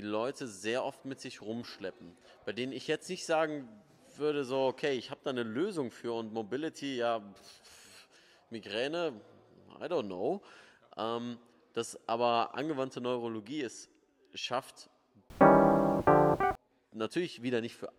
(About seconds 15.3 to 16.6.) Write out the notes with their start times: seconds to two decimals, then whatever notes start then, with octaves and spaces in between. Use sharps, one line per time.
15.41 D#3 E3 G3 C#4
16.07 D3 F3 G4
16.40 G4 F#5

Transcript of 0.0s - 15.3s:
Leute sehr oft mit sich rumschleppen, bei denen ich jetzt nicht sagen würde, so, okay, ich habe da eine Lösung für und Mobility, ja, pff, Migräne, I don't know, ähm, dass aber angewandte Neurologie es schafft,